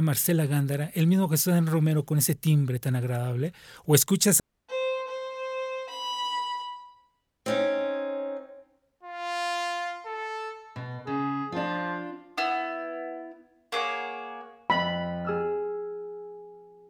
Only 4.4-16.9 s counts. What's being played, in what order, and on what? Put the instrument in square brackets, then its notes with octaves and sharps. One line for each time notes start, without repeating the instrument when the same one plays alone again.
[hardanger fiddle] C5
C5
B5
[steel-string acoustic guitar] C4 C#4 D#4
[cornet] F4
A4
[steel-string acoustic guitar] B2
[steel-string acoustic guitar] C#3 [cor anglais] G#4
[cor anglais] F3 [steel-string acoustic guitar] D4 F4
[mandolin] B3 E4 D#6
A#3 G#4 C#5 F#5
[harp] F2 [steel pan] B5
[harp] G#4 E6 F6